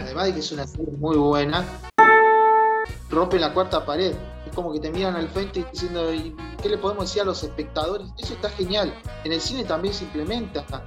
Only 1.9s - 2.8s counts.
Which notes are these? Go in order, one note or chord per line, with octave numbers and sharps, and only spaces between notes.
A4